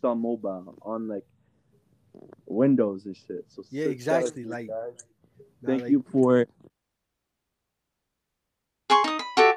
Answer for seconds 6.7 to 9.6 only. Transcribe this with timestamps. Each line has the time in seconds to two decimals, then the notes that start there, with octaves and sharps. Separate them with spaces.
8.90 G#4 G#5 C6 C#6
9.04 D#4 D#6
9.19 B5
9.37 F#4 G4 A4 E5